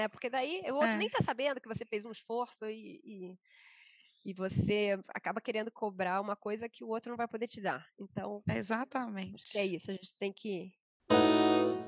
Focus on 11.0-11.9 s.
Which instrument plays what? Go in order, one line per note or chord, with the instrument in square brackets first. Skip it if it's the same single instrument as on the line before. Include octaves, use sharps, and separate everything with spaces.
[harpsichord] A2 [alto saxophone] D#4 [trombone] F#4 [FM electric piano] B4 F#5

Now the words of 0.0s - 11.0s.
né? Porque daí o outro é. nem tá sabendo que você fez um esforço e, e, e, você acaba querendo cobrar uma coisa que o outro não vai poder te dar. Então, exatamente. é isso, a gente tem que